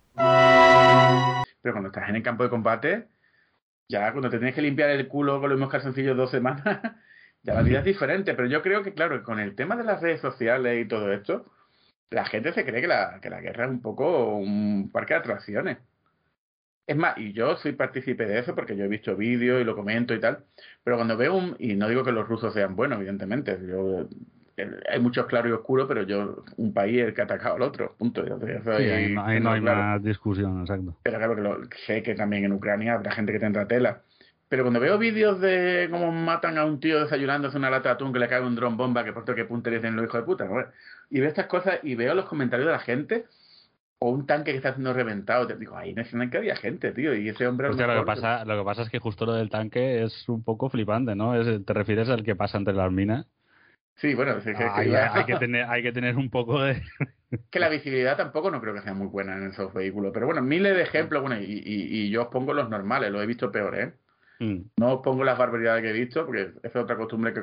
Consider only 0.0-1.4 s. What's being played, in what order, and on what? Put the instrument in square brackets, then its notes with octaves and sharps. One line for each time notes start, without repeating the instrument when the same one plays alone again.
[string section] C3 F#4 B5 [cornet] E5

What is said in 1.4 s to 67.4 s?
pero cuando estás en el campo de combate, ya cuando te tienes que limpiar el culo con los mismos calzoncillos dos semanas, ya la vida es diferente. Pero yo creo que, claro, con el tema de las redes sociales y todo esto, la gente se cree que la, que la guerra es un poco un parque de atracciones. Es más, y yo soy partícipe de eso porque yo he visto vídeos y lo comento y tal, pero cuando veo un, y no digo que los rusos sean buenos, evidentemente, yo, hay muchos claros y oscuros, pero yo, un país el que ha atacado al otro, punto. Yo- yo soy Sí, ahí no, ahí no hay claro. más discusión, exacto. Pero claro que lo, sé que también en Ucrania habrá gente que tendrá tela. Pero cuando veo vídeos de cómo matan a un tío desayunándose una lata de atún que le cae un dron bomba, que por cierto que puntería tienen los hijos de puta, ¿no? y veo estas cosas y veo los comentarios de la gente, o un tanque que está siendo reventado, te digo, ahí en ese que había gente, tío, y ese hombre a lo Hostia, lo, que pasa, lo que pasa es que justo lo del tanque es un poco flipante, ¿no? Es, te refieres al que pasa entre las minas. Sí, bueno, es que, que- Hay, que tener, hay que tener un poco de... que la visibilidad tampoco no creo que sea muy buena en esos vehículos. Pero bueno, miles de ejemplos, bueno, y, y- y yo os pongo los normales, los he visto peores, ¿eh? Mm. No os pongo las barbaridades que he visto, porque esa es otra costumbre que he